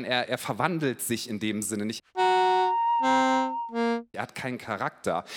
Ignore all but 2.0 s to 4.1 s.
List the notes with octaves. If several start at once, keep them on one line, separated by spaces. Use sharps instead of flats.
F#4 A#5
C4
A#3